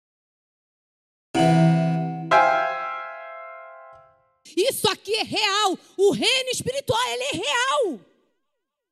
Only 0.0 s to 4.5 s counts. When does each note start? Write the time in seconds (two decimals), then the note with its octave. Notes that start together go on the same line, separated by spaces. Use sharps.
1.35 C3 E3 E4 F#5 F#7
2.31 C5 E5 F5 G5 G#5